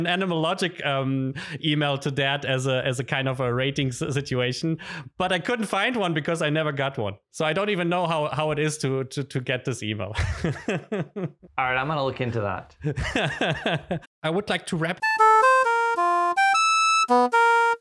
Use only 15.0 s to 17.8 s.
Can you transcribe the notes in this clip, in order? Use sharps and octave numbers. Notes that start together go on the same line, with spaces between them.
A5
A4
C5
A#4
F4
G5
E6
B3
A#4